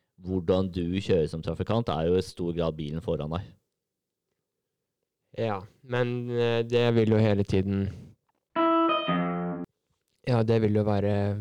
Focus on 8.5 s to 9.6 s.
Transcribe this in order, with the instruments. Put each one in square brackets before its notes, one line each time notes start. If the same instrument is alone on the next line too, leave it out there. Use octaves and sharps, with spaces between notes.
[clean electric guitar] E4
D#5
F2